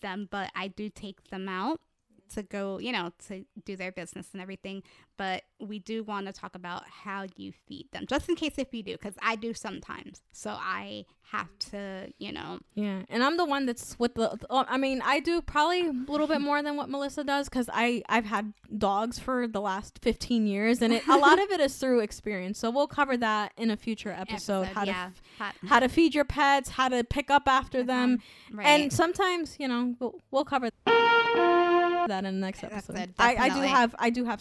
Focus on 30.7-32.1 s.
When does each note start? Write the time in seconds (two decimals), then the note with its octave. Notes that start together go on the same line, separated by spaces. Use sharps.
30.87 A#4
31.37 F4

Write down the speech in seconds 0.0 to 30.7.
them, but I do take them out to go, you know, to do their business and everything. But we do want to talk about how you feed them, just in case if you do, because I do sometimes. So I have to, you know, Yeah, and I'm the one that's with the. oh, I mean, I do probably a little bit more than what Melissa does because I I've had dogs for the last 15 years, and it, a lot of it is through experience. So we'll cover that in a future episode. how to yeah, hot- how to feed your pets, how to pick up after uh-huh. them, right. and sometimes you know we'll, we'll cover